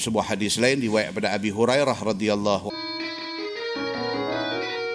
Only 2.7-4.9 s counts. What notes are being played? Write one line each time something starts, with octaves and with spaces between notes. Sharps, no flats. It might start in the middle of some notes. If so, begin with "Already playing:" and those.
Already playing: D#4 E4
E4
E4
G#4
A#4
C#4 A#4
B3 A#4
C#4 G#4
D#4
E4 B4
F#4 A#4
B4
A#4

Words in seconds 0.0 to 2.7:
sebuah hadis lain riwayat daripada Abi Hurairah radhiyallahu